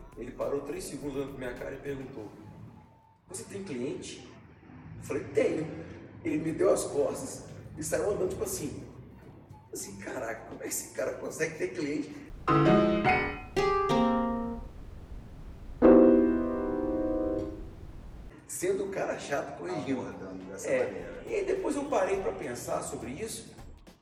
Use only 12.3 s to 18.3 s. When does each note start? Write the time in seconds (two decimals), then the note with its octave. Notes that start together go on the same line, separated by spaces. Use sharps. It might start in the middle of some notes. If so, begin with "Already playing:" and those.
12.48 C#2 D3 E3 C6 D#6 E6
12.64 E3 F3 G#3 D#4 F#4
13.05 E1 F#5 C7 C#7 D#7
13.57 G4 G#4
13.89 A#3 C4 A#4
15.82 B3 D#4 E4 F#4 G4 C5